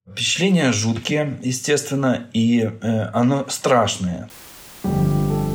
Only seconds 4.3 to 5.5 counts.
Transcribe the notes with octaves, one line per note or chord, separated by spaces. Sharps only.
G1 F2 D3 G3 G4
A4